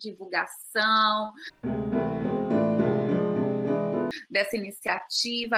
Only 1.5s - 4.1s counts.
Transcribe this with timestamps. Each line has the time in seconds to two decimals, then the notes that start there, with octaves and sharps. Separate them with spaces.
1.63 D2 C3 G#3
1.92 C2 C3 E3 A3
2.21 E2 B2 G#3 C4
2.50 A2 E3 A3 D4 F4
2.78 C2 C3 G#3 D4 F4
3.07 F3 G#3 D4
3.35 C3 G#3 D4
3.64 E3 G#3 D4 G#4
3.92 E3 B3 F4 A4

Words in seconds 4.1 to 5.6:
dessa iniciativa.